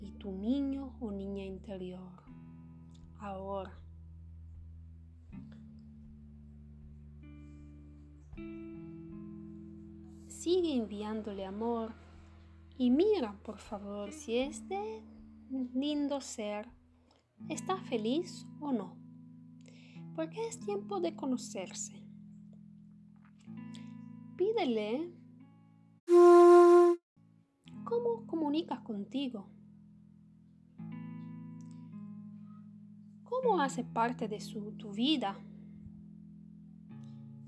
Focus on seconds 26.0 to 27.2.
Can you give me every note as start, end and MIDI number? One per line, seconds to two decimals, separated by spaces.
26.09 26.91 65